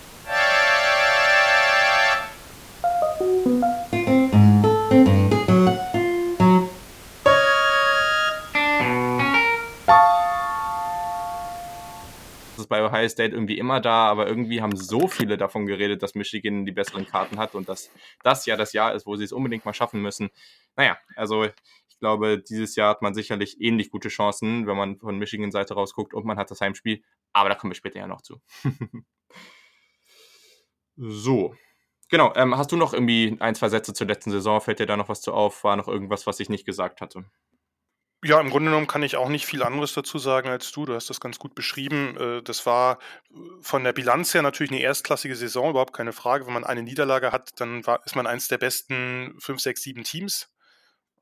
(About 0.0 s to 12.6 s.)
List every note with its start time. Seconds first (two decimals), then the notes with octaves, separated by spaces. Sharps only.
0.27 C#5 D5 E5 F5 G5 A5
2.84 F5
3.02 D#5
3.21 F#4
3.46 B3
3.62 F5
3.93 F4
4.07 C4
4.32 G#2
4.64 A4
4.91 C4
5.06 G2
5.31 G#4
5.48 F#3
5.67 F#5
5.94 F4
6.40 F#3
7.26 C#5 D#5 F6 G#6
8.55 D4
8.81 B2
9.19 C#4
9.34 A#4
9.88 F5 A5 C#6 D#6